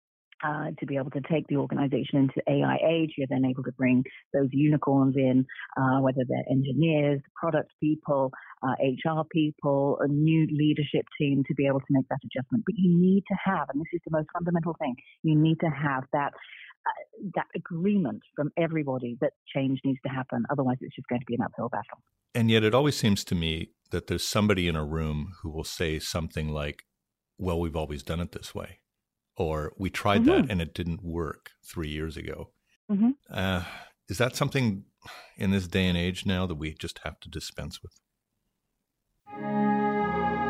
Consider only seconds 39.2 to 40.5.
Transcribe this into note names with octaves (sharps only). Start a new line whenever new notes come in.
C#3 G#3 D#4 G#4
D#2 C#3 F3 A#3 D#4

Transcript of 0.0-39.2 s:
uh, to be able to take the organization into AI age. You're then able to bring those unicorns in, uh, whether they're engineers, product people, uh, HR people, a new leadership team to be able to make that adjustment. But you need to have, and this is the most fundamental thing, you need to have that. Uh, that agreement from everybody that change needs to happen. Otherwise, it's just going to be an uphill battle. And yet, it always seems to me that there's somebody in a room who will say something like, Well, we've always done it this way or we tried mm-hmm. that and it didn't work three years ago. Mm-hmm. Uh, is that something in this day and age now that we just have to dispense with?